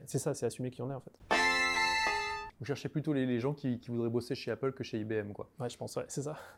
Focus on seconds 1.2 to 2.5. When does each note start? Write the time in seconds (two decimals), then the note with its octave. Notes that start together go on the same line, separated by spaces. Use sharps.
1.31 F3 C4 A4 E6 A6 B6 C7
1.73 A5
2.07 G#4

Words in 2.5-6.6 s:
Vous cherchez plutôt les, gens qui, voudraient bosser chez Apple que chez IBM, quoi. Ouais, je pense, ouais, c'est ça.